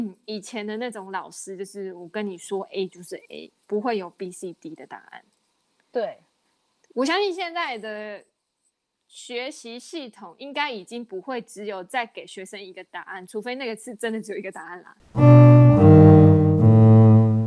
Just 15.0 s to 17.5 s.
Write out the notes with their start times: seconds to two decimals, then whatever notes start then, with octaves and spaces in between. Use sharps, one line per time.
15.16 B2 D4
15.74 G2 D#3
16.59 A2